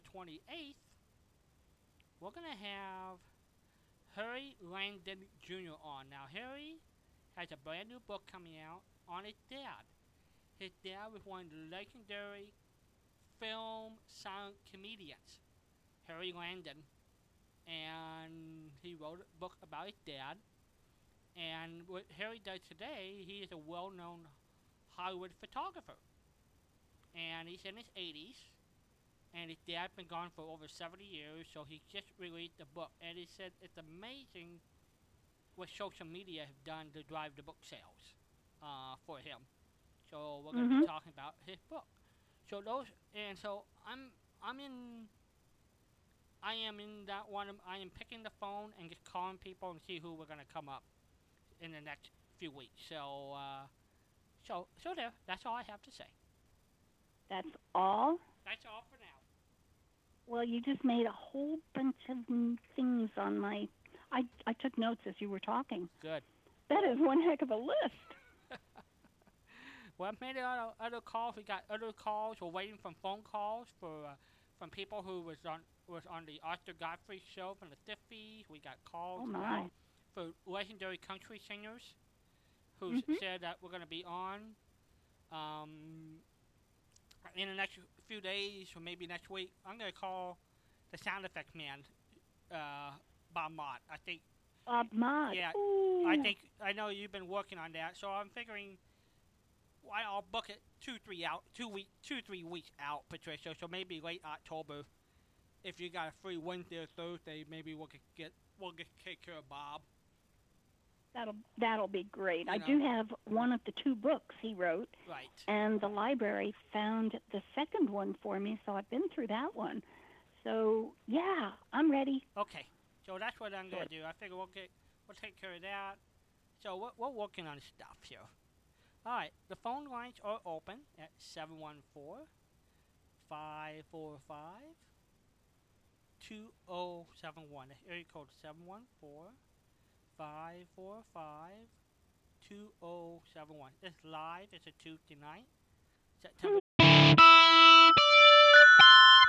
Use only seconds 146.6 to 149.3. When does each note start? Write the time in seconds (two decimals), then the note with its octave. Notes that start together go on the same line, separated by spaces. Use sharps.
146.80 D3 E4
147.18 E4 E6
147.97 D5
148.54 F#6 A6
148.81 C6